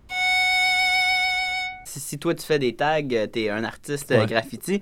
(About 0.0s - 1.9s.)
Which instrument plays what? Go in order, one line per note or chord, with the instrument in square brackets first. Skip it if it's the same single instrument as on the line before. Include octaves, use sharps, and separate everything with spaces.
[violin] F#5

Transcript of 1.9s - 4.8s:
si, si toi tu fais des tags, euh, t'es un artiste euh, Ouais. graffiti,